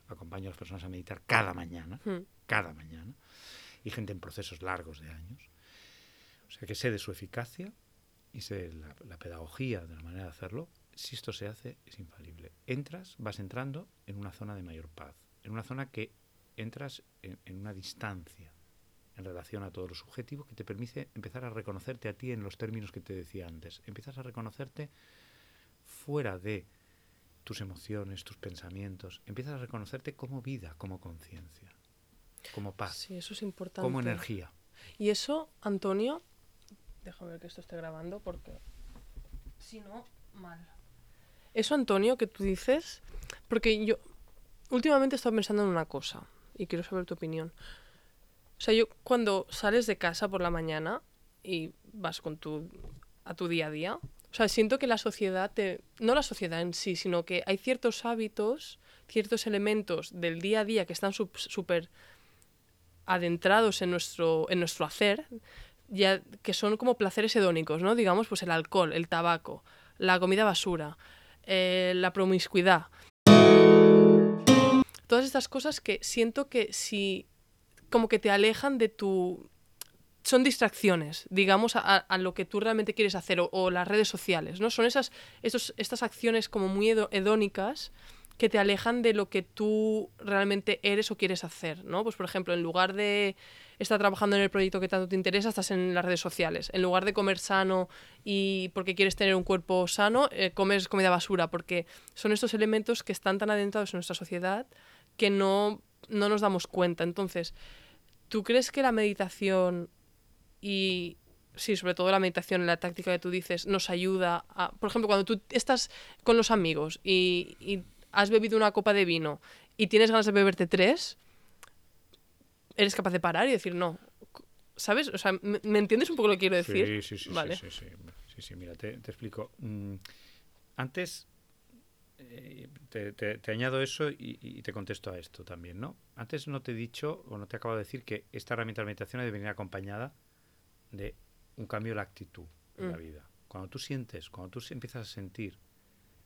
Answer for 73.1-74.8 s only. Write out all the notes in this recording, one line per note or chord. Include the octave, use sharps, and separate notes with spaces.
E3 G#3 F#4 A4 A#4 D5
C#3 C4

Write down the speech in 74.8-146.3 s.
Todas estas cosas que siento que si como que te alejan de tu son distracciones, digamos, a, lo que tú realmente quieres hacer, o, o las redes sociales, ¿no? Son esas, estos, estas acciones como muy hedónicas que te alejan de lo que tú realmente eres o quieres hacer, ¿no? Pues, por ejemplo, en lugar de estar trabajando en el proyecto que tanto te interesa, estás en las redes sociales. En lugar de comer sano y porque quieres tener un cuerpo sano, eh, comes comida basura, porque son estos elementos que están tan adentrados en nuestra sociedad que no, no nos damos cuenta. Entonces, ¿tú crees que la meditación y sí, sobre todo la meditación, la táctica que tú dices, nos ayuda a, por ejemplo, cuando tú estás con los amigos y, y has bebido una copa de vino y tienes ganas de beberte tres, eres capaz de parar y decir no. ¿Sabes? O sea, ¿me, me entiendes un poco lo que quiero decir? Sí, sí, sí, Vale. sí, sí, sí, sí, sí, mira, te, te explico. Mm, antes, eh, te, te- te añado eso y, y te contesto a esto también, ¿no? Antes no te he dicho o no te acabo de decir que esta herramienta de meditación debe venir acompañada de un cambio de la actitud en la Mm. vida. Cuando tú sientes, cuando tú empiezas a sentir